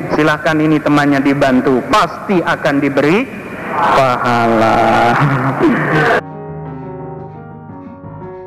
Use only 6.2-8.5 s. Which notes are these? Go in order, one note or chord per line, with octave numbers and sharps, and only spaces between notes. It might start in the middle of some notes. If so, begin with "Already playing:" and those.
Already playing: F#2 D#3
G#3
D#2
C3
F#3
D#3
G#2
A#3
A#3
F#2
F#2
G#1
F#3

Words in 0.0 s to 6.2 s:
silahkan ini temannya dibantu. Pasti akan diberi pahala.